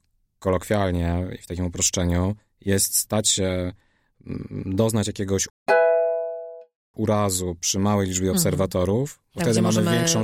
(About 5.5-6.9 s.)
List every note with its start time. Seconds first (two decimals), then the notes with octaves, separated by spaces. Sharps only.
5.68 B4 E5 G#5